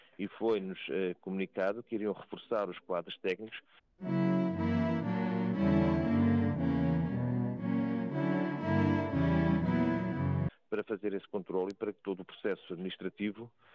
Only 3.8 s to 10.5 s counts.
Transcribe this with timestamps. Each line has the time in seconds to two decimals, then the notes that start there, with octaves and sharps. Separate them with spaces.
4.02 C#3 F#3 A#3 E4
4.53 F#2 E3 A#3 E4
5.04 A#2 F#3 A#3 D4
5.55 E2 D3 G3 C#4 E4
6.06 G2 D3 A#3
6.57 E2 C#3 E3 A#3 C#4
7.09 E2 B2 G3
7.60 A#2 F#3 A#3 C#4
8.10 D3 F#3 C#4 E4
8.61 G2 D3 A#3 E4
9.12 E2 C#3 G3 C#4 E4
9.64 A#2 F#3 B3 E4
10.14 F#2 C#3 E3